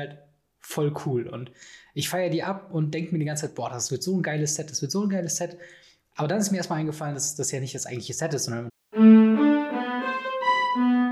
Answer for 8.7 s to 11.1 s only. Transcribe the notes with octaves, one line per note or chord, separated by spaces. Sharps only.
A3
D4
B3
C5
B5
B3